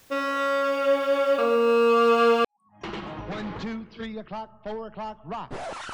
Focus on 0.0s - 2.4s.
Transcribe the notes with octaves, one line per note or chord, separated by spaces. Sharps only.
C#4
A#3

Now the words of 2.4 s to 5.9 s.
One, two, three o'clock, four o'clock, rock.